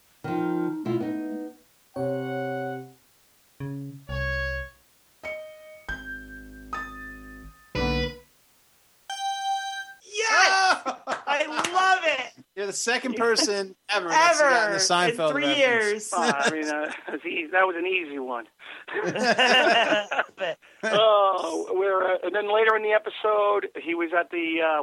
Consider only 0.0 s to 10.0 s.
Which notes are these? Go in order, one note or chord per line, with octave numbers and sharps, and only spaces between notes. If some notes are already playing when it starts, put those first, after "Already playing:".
D#3 F3 D#4
B2 A3 E4 F4
B3 D#4
C3 C#5 F#5
C#3
C2 C#5
D#5 C#7
G#1 G6
D#6 A6
B1 D3 A#3 B3 B4
G5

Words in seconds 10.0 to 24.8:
Yes, Yes! I love it. You're the second person ever that's gotten Ever the Seinfeld in three reference. years. Uh, I mean, uh, that's easy- that was an easy one. But Oh, where uh, and then later in the episode, he was at the uh,